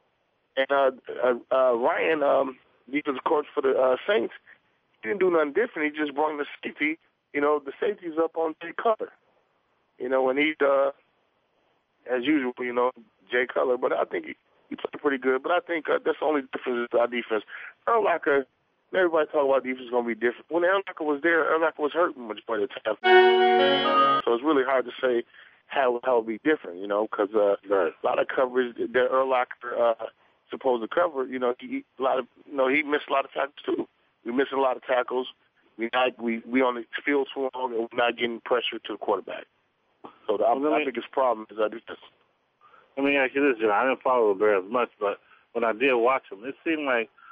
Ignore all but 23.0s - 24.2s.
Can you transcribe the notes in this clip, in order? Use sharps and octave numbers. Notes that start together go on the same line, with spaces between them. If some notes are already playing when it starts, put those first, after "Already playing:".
A#3 F#4
A#3
A#3
C#3 C#4
A#3
D#4
C#3